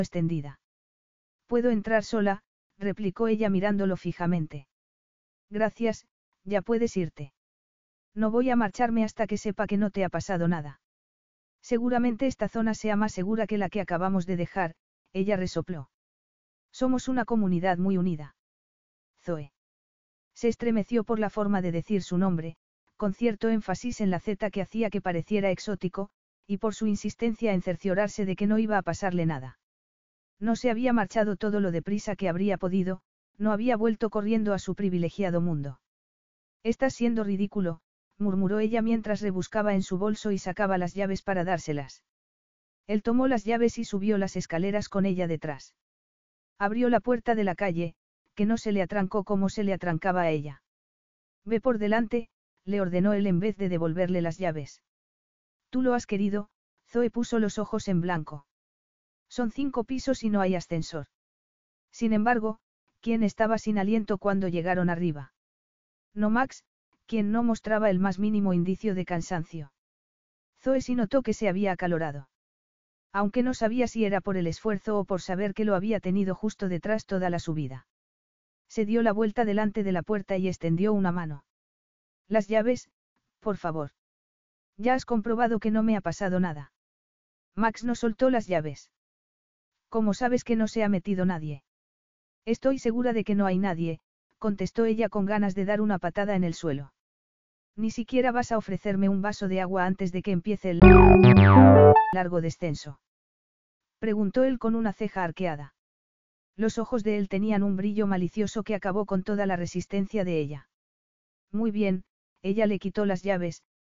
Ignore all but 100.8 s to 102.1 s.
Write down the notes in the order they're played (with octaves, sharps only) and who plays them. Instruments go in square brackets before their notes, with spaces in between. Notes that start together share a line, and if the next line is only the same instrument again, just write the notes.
[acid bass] G1 [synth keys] G3 F#4 D#7
[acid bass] B2
G2
[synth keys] C4
A4 F#5
A5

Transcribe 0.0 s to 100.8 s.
extendida. Puedo entrar sola, replicó ella mirándolo fijamente. Gracias, ya puedes irte. No voy a marcharme hasta que sepa que no te ha pasado nada. Seguramente esta zona sea más segura que la que acabamos de dejar, ella resopló. Somos una comunidad muy unida. Zoe. Se estremeció por la forma de decir su nombre, con cierto énfasis en la Z que hacía que pareciera exótico, y por su insistencia en cerciorarse de que no iba a pasarle nada. No se había marchado todo lo deprisa que habría podido, no había vuelto corriendo a su privilegiado mundo. Estás siendo ridículo, murmuró ella mientras rebuscaba en su bolso y sacaba las llaves para dárselas. Él tomó las llaves y subió las escaleras con ella detrás. Abrió la puerta de la calle, que no se le atrancó como se le atrancaba a ella. Ve por delante, le ordenó él en vez de devolverle las llaves. Tú lo has querido, Zoe puso los ojos en blanco. Son cinco pisos y no hay ascensor. Sin embargo, ¿quién estaba sin aliento cuando llegaron arriba? No Max, quien no mostraba el más mínimo indicio de cansancio. Zoe sí notó que se había acalorado. Aunque no sabía si era por el esfuerzo o por saber que lo había tenido justo detrás toda la subida. Se dio la vuelta delante de la puerta y extendió una mano. Las llaves, por favor. Ya has comprobado que no me ha pasado nada. Max no soltó las llaves. ¿Cómo sabes que no se ha metido nadie? Estoy segura de que no hay nadie, contestó ella con ganas de dar una patada en el suelo. Ni siquiera vas a ofrecerme un vaso de agua antes de que empiece el